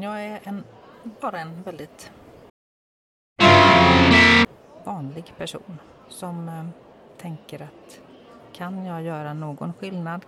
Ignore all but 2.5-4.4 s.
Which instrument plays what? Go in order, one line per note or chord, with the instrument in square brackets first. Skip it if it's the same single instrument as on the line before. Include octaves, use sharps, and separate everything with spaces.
[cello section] G2 F4 E5 [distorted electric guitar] C#3 F#3
[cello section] F2
[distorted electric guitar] A#3 E5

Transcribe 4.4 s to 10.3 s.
vanlig person som eh, tänker att kan jag göra någon skillnad?